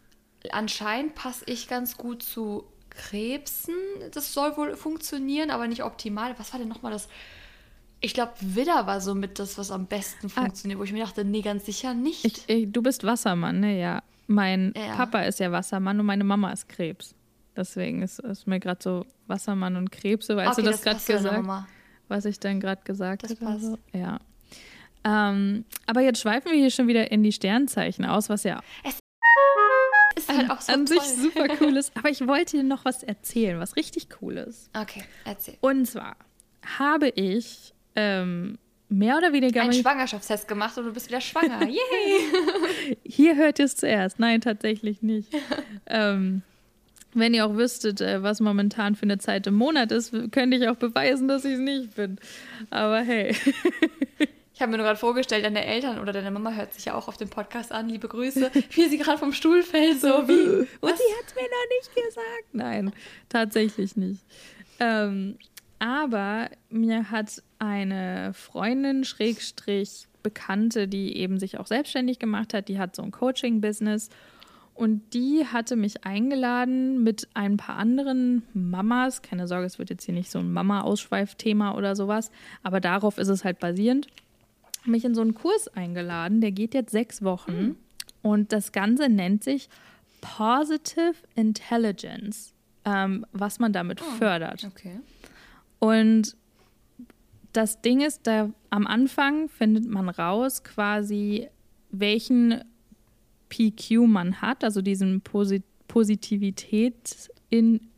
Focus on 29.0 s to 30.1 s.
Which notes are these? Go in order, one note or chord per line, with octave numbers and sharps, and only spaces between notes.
A#5
C#5
G#4
C5
G#5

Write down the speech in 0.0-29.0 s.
anscheinend passe ich ganz gut zu Krebsen. Das soll wohl funktionieren, aber nicht optimal. Was war denn nochmal das? Ich glaube, Widder war so mit das, was am besten funktioniert, wo ich mir dachte, nee, ganz sicher nicht. Ah. Ich, ich, du bist Wassermann, ne? Ja. Mein Ja. Papa ist ja Wassermann und meine Mama ist Krebs. Deswegen ist, ist mir gerade so Wassermann und Krebse, weißt Okay, du das, das gerade gesagt, was ich dann gerade gesagt habe? Ja. Ähm, aber jetzt schweifen wir hier schon wieder in die Sternzeichen aus, was ja es